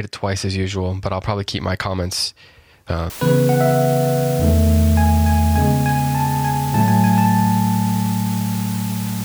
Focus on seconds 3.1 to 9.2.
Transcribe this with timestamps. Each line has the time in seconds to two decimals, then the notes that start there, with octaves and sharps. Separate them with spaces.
3.21 C#3 E3 B3 B4
3.49 F#5
3.61 E5
4.39 E2 D#3 A3
4.97 G#5
5.26 G#5
5.56 C#3 G#3 B3 G#5
5.86 G#5
6.15 A5
6.45 G#5
6.74 A2 F#3 A3 A5
6.88 G#5
7.04 G#5
7.18 A5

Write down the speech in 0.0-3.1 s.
it twice as usual, but I'll probably keep my comments uh,